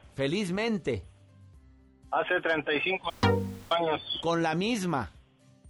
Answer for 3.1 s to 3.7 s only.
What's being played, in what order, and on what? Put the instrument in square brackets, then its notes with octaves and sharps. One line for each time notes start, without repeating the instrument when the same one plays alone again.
[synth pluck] G2 G3 B3 A#4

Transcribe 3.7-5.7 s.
años, con la misma.